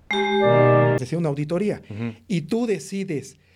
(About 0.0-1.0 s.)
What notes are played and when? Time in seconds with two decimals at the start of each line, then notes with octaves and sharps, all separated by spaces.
0.11 G#3 G4
0.42 B2 D#3 A#3 D5